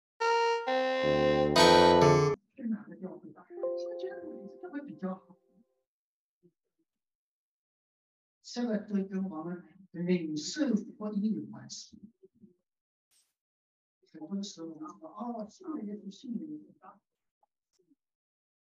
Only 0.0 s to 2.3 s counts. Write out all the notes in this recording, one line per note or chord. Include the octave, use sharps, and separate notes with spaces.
A#4
C4
D2
F2 D#4 B4 E5 G5 A5 C#6
D3 G#4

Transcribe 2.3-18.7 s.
去哪个教会？我觉得哪个教会比较好？这个都跟我们领受福音有关系。很多时候我们说哦，信了耶稣，信了耶稣，